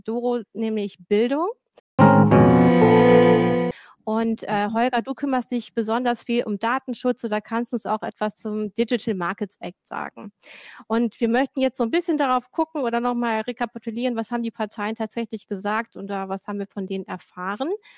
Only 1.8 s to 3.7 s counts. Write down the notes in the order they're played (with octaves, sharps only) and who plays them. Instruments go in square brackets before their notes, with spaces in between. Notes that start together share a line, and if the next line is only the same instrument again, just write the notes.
[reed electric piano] A2 D#3 G#3 [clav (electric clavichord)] C4 C#4 A#4
[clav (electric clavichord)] F2 B2 C#4 [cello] F3 B3
[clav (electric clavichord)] A#1 [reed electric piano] A4 B4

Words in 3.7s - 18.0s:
und äh, Holger, du kümmerst dich besonders viel um Datenschutz oder kannst uns auch etwas zum Digital Markets Act sagen. Und wir möchten jetzt so ein bisschen darauf gucken oder nochmal rekapitulieren, was haben die Parteien tatsächlich gesagt oder was haben wir von denen erfahren.